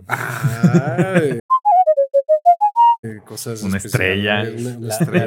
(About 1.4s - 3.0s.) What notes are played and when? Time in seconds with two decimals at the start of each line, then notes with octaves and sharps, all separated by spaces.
1.50 C6
1.65 G#5
1.72 F5
1.76 F#5
1.86 D#5
1.97 C#5
2.14 C#5
2.29 D#5
2.46 F5
2.61 G#5
2.77 A#5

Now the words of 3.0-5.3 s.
cosas Una estrella. Una, una La- estrella.